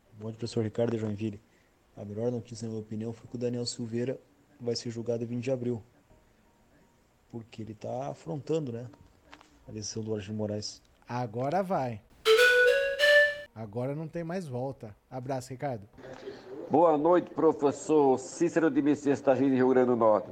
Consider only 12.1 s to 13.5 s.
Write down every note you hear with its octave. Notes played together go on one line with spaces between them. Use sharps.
A4
B4
C#5
D5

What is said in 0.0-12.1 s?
Bom dia, professor Ricardo de Joinville. A melhor notícia, na minha opinião, foi que o Daniel Silveira vai ser julgado em 20 de abril. Porque ele está afrontando, né? A decisão do Alexandre de Moraes. Agora vai.